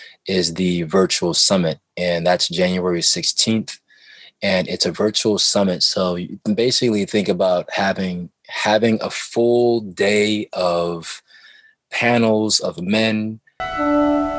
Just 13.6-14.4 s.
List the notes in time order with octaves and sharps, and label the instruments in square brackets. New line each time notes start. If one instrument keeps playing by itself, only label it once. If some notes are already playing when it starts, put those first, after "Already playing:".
Already playing: [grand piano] E5 F#5
[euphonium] D4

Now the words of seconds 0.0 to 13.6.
is the virtual summit and that's january 16th and it's a virtual summit. So you can basically think about having having a full day of panels of men